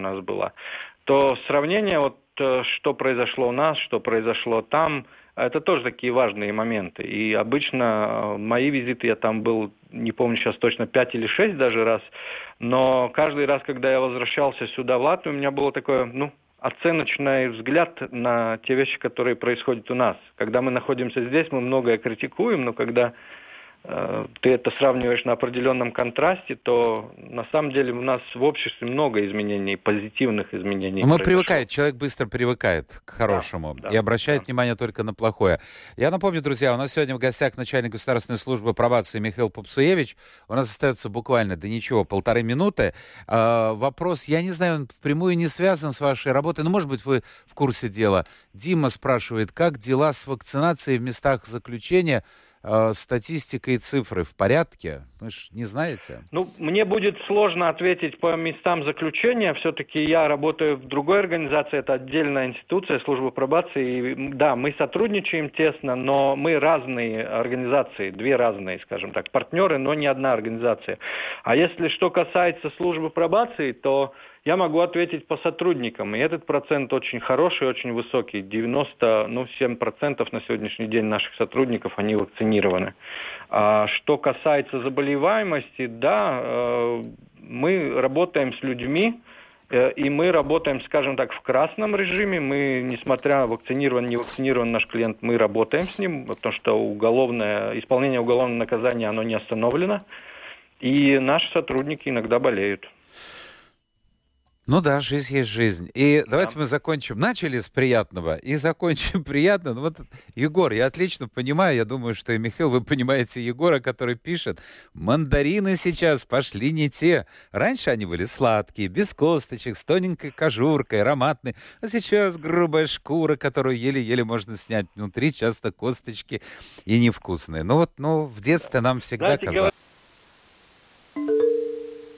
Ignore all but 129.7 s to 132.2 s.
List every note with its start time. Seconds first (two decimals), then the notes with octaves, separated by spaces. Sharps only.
131.16 D4
131.28 A4
131.40 A#4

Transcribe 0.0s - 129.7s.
нас было. То сравнение, вот что произошло у нас, что произошло там, это тоже такие важные моменты. И обычно мои визиты, я там был, не помню сейчас точно, пять или шесть даже раз, но каждый раз, когда я возвращался сюда, в Латвию, у меня было такое, ну, оценочный взгляд на те вещи, которые происходят у нас. Когда мы находимся здесь, мы многое критикуем, но когда э, ты это сравниваешь на определенном контрасте, то на самом деле у нас в обществе много изменений, позитивных изменений. Мы привыкает, человек быстро привыкает к хорошему да, и обращает да. внимание только на плохое. Я напомню, друзья, у нас сегодня в гостях начальник государственной службы пробации Михаил Попсуевич. У нас остается буквально, да ничего, полторы минуты. Э, вопрос, я не знаю, он впрямую не связан с вашей работой, но, может быть, вы в курсе дела. Дима спрашивает, как дела с вакцинацией в местах заключения? Э, статистика и цифры в порядке? Вы же не знаете? Ну, мне будет сложно ответить по местам заключения. Все-таки я работаю в другой организации, это отдельная институция, служба пробации. И, да, мы сотрудничаем тесно, но мы разные организации, две разные, скажем так, партнеры, но не одна организация. А если что касается службы пробации, то я могу ответить по сотрудникам, и этот процент очень хороший, очень высокий. 90, ну, 7% на сегодняшний день наших сотрудников, они вакцинированы. А что касается заболеваемости, да, э, мы работаем с людьми, э, и мы работаем, скажем так, в красном режиме. Мы, несмотря вакцинирован, не вакцинирован наш клиент, мы работаем с ним, потому что уголовное, исполнение уголовного наказания, оно не остановлено. И наши сотрудники иногда болеют. Ну да, жизнь есть жизнь. И да. давайте мы закончим. Начали с приятного и закончим приятно. Ну вот, Егор, я отлично понимаю, я думаю, что и Михаил, вы понимаете Егора, который пишет, мандарины сейчас пошли не те. Раньше они были сладкие, без косточек, с тоненькой кожуркой, ароматные. А сейчас грубая шкура, которую еле-еле можно снять. Внутри часто косточки и невкусные. Ну вот, ну, в детстве нам всегда Знаете, казалось...